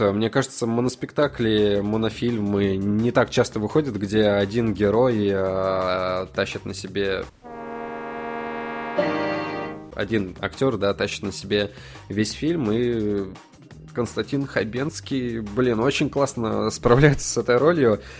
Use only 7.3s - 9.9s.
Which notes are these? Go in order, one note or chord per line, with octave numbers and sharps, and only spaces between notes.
D#2 C#3 A#3
G#2 D#3 F3 D4 G4